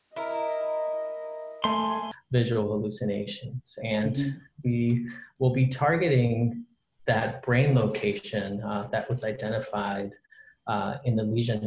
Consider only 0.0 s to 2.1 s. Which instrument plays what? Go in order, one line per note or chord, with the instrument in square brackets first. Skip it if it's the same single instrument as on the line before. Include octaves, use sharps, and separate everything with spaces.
[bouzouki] E4 A#4 [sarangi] D#5
[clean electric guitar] A3 C6 [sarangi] G#5